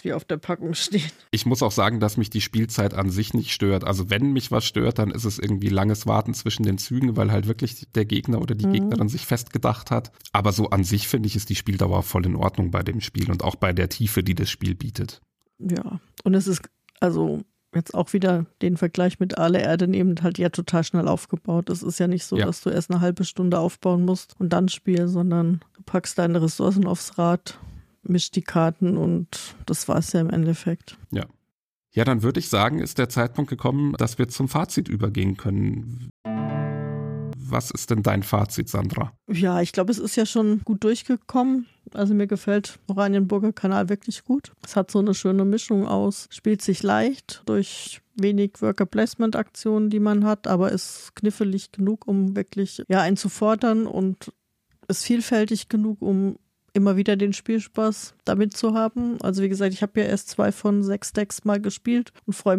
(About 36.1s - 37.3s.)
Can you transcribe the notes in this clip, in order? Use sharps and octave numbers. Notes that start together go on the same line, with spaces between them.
A2
D3
D3